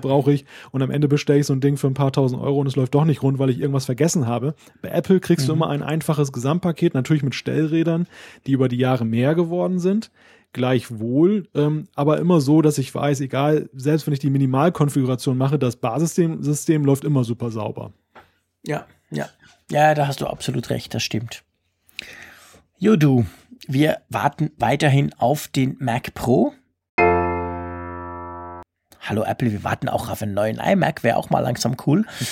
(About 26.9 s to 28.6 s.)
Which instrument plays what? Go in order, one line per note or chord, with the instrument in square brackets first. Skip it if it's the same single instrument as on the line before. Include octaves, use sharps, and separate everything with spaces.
[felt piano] F2 A4 F5 C7 D#7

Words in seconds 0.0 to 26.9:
brauche ich und am Ende bestelle ich so ein Ding für ein paar tausend Euro und es läuft doch nicht rund, weil ich irgendwas vergessen habe. Bei Apple kriegst mhm. du immer ein einfaches Gesamtpaket, natürlich mit Stellrädern, die über die Jahre mehr geworden sind gleichwohl, ähm, aber immer so, dass ich weiß, egal, selbst wenn ich die Minimalkonfiguration mache, das Basissystem System läuft immer super sauber. Ja, ja. Ja, da hast du absolut recht, das stimmt. Jo, du, wir warten weiterhin auf den Mac Pro.